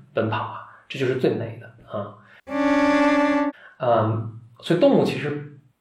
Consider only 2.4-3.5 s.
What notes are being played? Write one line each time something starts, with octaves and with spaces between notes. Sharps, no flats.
C#4 D4